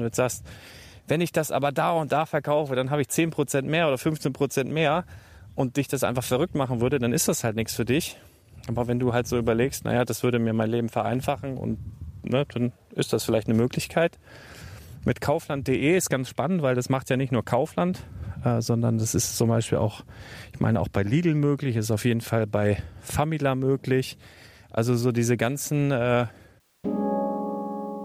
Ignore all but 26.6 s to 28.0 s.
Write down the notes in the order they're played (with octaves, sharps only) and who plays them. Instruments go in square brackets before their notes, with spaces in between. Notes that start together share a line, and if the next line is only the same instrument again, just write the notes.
[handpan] F#3 G#3 B3 C#4 D4 G#4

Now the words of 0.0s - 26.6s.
jetzt sagst, wenn ich das aber da und da verkaufe, dann habe ich 10% mehr oder 15% mehr und dich das einfach verrückt machen würde, dann ist das halt nichts für dich. Aber wenn du halt so überlegst, naja, das würde mir mein Leben vereinfachen und ne, dann ist das vielleicht eine Möglichkeit. Mit Kaufland.de ist ganz spannend, weil das macht ja nicht nur Kaufland, äh, sondern das ist zum Beispiel auch, ich meine, auch bei Lidl möglich, ist auf jeden Fall bei Famila möglich. Also so diese ganzen, äh,